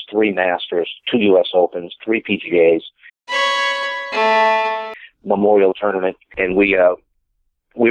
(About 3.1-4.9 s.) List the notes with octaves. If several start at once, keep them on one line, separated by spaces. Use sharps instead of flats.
C#5 B5
A3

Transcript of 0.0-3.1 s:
three Masters, two U.S. Opens, three PGAs,